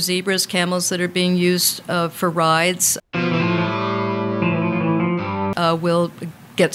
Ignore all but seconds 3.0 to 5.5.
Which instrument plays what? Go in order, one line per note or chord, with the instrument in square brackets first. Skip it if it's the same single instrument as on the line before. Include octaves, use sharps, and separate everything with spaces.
[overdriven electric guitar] B2 [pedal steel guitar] F3
[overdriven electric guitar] B2 [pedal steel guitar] E3
[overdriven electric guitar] A2 [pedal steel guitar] F3
[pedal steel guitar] F3
G3
F3
E3
F3
F3
E3
F3
[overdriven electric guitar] G2 [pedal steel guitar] G3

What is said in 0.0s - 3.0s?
zebras, camels that are being used uh, for rides,